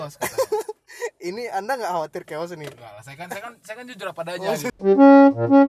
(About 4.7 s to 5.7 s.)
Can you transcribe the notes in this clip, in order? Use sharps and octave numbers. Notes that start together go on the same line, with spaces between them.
G3
C#4
A#2
C#4